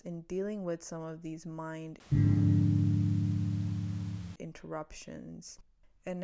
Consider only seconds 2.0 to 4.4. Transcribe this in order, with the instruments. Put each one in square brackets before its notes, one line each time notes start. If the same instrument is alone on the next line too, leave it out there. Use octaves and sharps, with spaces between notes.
[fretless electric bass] F2 G#2 D3